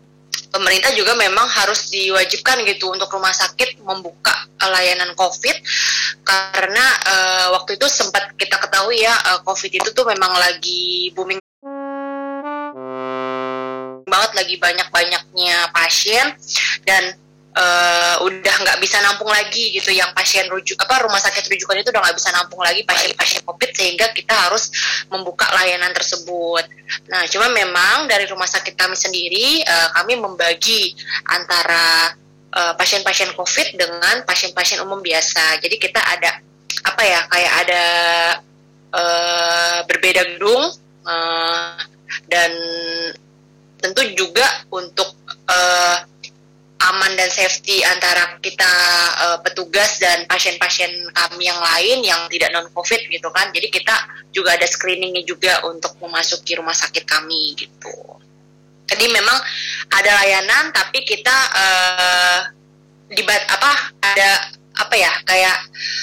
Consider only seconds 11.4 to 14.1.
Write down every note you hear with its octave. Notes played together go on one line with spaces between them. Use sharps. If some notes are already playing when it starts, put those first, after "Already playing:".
C#4
D4
C3